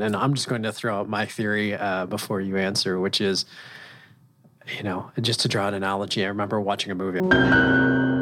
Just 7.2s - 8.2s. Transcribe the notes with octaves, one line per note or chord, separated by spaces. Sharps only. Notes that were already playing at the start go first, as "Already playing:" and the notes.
Already playing: F#3
C3 G6
F#6